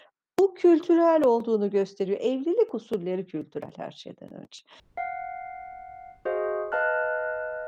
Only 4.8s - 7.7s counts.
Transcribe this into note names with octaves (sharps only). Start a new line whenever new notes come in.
F5 F#5
F#4 G#4 C5 D#5 F5
B4 D#5 F5 A5 F6 F#6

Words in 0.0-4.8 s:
Bu kültürel olduğunu gösteriyor. Evlilik usulleri kültürel her şeyden önce.